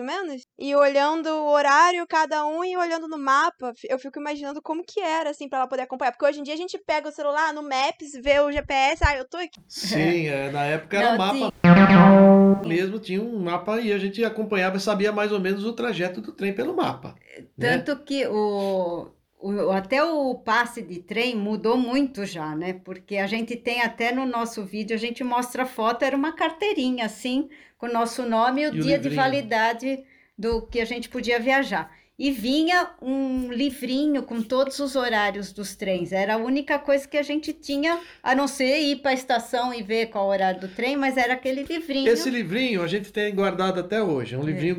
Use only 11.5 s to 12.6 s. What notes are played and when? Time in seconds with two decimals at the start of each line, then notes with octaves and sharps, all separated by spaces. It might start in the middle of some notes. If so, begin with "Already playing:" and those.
11.64 F3
11.76 G3
11.89 G3
11.96 F3
12.02 G3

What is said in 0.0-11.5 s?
ou menos? E olhando o horário, cada um, e olhando no mapa. Eu fico imaginando como que era, assim, pra ela poder acompanhar. Porque hoje em dia a gente pega o celular no Maps, vê o GPS, ah, eu tô aqui. Sim, é, na época era Não, mapa tinha.